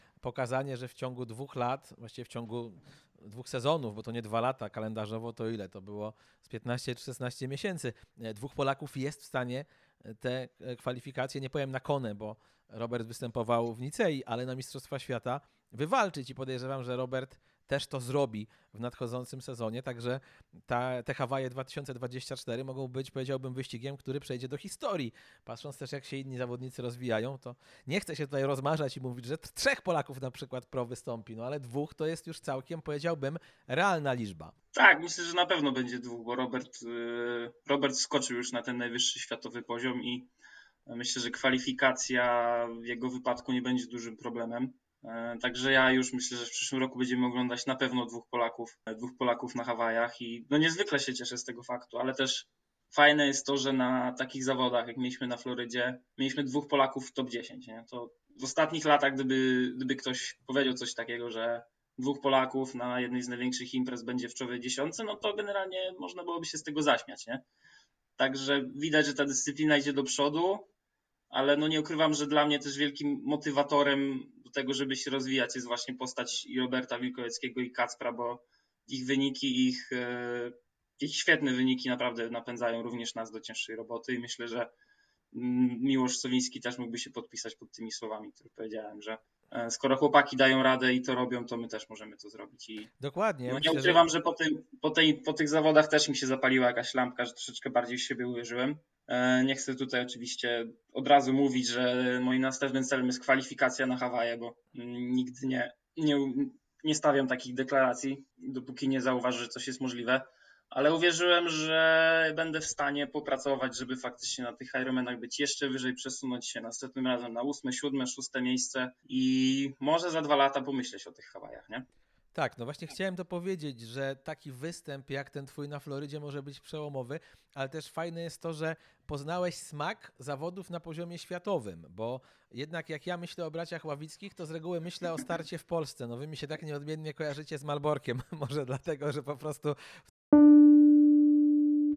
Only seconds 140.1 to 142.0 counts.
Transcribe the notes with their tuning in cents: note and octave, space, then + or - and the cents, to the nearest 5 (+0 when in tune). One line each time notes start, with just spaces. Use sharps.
D4 +10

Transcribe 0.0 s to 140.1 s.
Pokazanie, że w ciągu dwóch lat, właściwie w ciągu dwóch sezonów, bo to nie dwa lata kalendarzowo, to ile? To było z 15 czy 16 miesięcy. E, dwóch Polaków jest w stanie e, te e, kwalifikacje, nie powiem na konę, bo Robert występował w Nicei, ale na Mistrzostwa Świata wywalczyć i podejrzewam, że Robert też to zrobi w nadchodzącym sezonie, także ta, te Hawaje 2024 mogą być, powiedziałbym, wyścigiem, który przejdzie do historii. Patrząc też, jak się inni zawodnicy rozwijają, to nie chcę się tutaj rozmarzać i mówić, że trzech Polaków na przykład pro wystąpi, no ale dwóch to jest już całkiem, powiedziałbym, realna liczba. Tak, myślę, że na pewno będzie dwóch, bo Robert, y, Robert skoczył już na ten najwyższy światowy poziom i myślę, że kwalifikacja w jego wypadku nie będzie dużym problemem. E, także ja już myślę, że w przyszłym roku będziemy oglądać na pewno dwóch Polaków, e, dwóch Polaków na Hawajach i no niezwykle się cieszę z tego faktu, ale też fajne jest to, że na takich zawodach, jak mieliśmy na Florydzie, mieliśmy dwóch Polaków w top 10. Nie? To w ostatnich latach, gdyby, gdyby ktoś powiedział coś takiego, że dwóch Polaków na jednej z największych imprez będzie w czołowej dziesiątce, no to generalnie można byłoby się z tego zaśmiać. Nie? Także widać, że ta dyscyplina idzie do przodu ale no nie ukrywam, że dla mnie też wielkim motywatorem do tego, żeby się rozwijać jest właśnie postać i Roberta Wilkołeckiego i Kacpra, bo ich wyniki, ich, e, ich świetne wyniki naprawdę napędzają również nas do cięższej roboty i myślę, że mm, Miłosz Sowiński też mógłby się podpisać pod tymi słowami, które powiedziałem, że e, skoro chłopaki dają radę i to robią, to my też możemy to zrobić. I Dokładnie. No, nie ukrywam, że, że po, tym, po, tej, po tych zawodach też mi się zapaliła jakaś lampka, że troszeczkę bardziej w siebie uwierzyłem. E, nie chcę tutaj oczywiście od razu mówić, że moim następnym celem jest kwalifikacja na Hawaje, bo nigdy nie, nie, nie stawiam takich deklaracji, dopóki nie zauważę, że coś jest możliwe. Ale uwierzyłem, że będę w stanie popracować, żeby faktycznie na tych Ironmanach być jeszcze wyżej, przesunąć się następnym razem na ósme, siódme, szóste miejsce i może za dwa lata pomyśleć o tych Hawajach, nie? Tak, no właśnie chciałem to powiedzieć, że taki występ jak ten twój na Florydzie może być przełomowy, ale też fajne jest to, że poznałeś smak zawodów na poziomie światowym, bo jednak jak ja myślę o braciach Ławickich, to z reguły myślę o starcie w Polsce. No wy mi się tak nieodmiennie kojarzycie z Malborkiem, może dlatego, że po prostu w